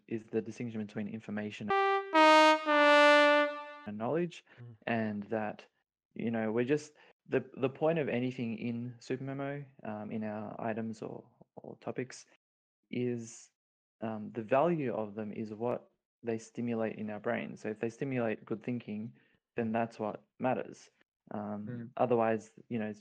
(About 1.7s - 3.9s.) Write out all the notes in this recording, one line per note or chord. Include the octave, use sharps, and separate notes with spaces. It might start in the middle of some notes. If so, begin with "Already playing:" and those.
Already playing: G4
D#4
D4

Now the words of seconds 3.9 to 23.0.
and knowledge, Mm. and that you know we're just the the point of anything in SuperMemo um, in our items or or topics is um, the value of them is what they stimulate in our brain. So if they stimulate good thinking, then that's what matters. Um, Mm. Otherwise, you know, it's